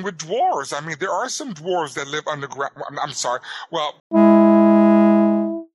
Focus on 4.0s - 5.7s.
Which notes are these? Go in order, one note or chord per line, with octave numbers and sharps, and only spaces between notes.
G#3 E4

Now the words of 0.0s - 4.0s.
with dwarves. I mean, there are some dwarves that live underground. I'm, I'm sorry. Well,